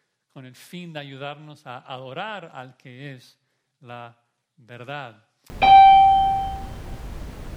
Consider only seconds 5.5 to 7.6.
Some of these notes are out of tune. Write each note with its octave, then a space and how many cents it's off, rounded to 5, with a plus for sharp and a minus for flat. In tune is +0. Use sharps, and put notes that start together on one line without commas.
G5 -10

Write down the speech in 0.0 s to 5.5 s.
con el fin de ayudarnos a adorar al que es la verdad.